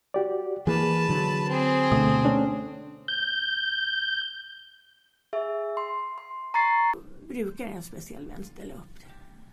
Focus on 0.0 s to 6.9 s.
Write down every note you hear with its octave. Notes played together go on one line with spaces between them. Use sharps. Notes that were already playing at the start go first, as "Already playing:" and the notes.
F#4 G4 D5
E3 A#3 G#4 B4 A5
D3 F#3
C4 G#4
D2 B2 D3 A3 D#6
A3 C#4 D4
G6
G#4 E5
C6
C6
A#5 C#6 A6 C7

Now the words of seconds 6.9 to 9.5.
brukar en speciell vän ställa upp.